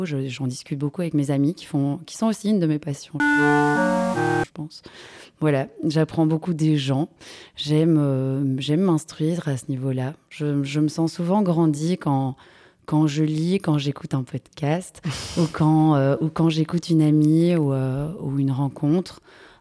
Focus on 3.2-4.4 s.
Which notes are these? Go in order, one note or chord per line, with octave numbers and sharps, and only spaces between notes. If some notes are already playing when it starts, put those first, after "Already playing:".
Already playing: D4
D3
F#3 A#3
A#2 D#3 D#4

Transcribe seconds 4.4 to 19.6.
je pense. Voilà, j'apprends beaucoup des gens. J'aime euh, j'aime m'instruire à ce niveau-là. Je, je, me sens souvent grandi quand, quand je lis, quand j'écoute un podcast ou quand, euh, ou quand j'écoute une amie ou, euh, ou une rencontre